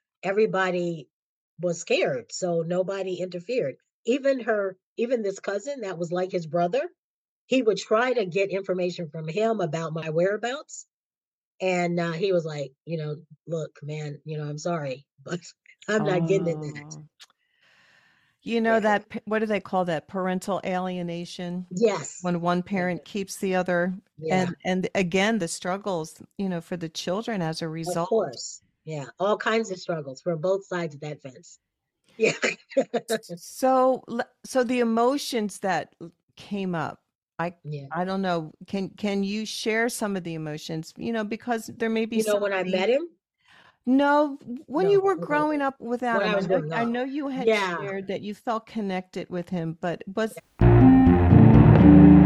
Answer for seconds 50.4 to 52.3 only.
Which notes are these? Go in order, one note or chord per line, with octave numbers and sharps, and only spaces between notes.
A#1
C4
F2
A#2 D3 A3
A#1 D#2 A2
D#2 F#3 A3 D4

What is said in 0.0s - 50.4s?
everybody was scared. So nobody interfered. Even her, even this cousin that was like his brother, he would try to get information from him about my whereabouts. And uh, he was like, you know, look, man, you know, I'm sorry, but I'm not getting in that. You know that, what do they call that? Parental alienation? Yes. When one parent keeps the other, Yeah. and and again, the struggles, you know, for the children as a result. Of course. Yeah. All kinds of struggles for both sides of that fence. Yeah. So, so the emotions that came up, I yeah. I don't know. Can can you share some of the emotions? You know, because there may be You know, when I met him, No, when you were growing up without him, I know, I know you had Yeah. shared that you felt connected with him, but was Yeah.